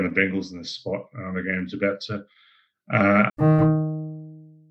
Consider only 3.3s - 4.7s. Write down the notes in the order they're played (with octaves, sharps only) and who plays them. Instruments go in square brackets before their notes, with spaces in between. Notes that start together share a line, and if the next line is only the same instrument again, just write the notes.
[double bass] D#3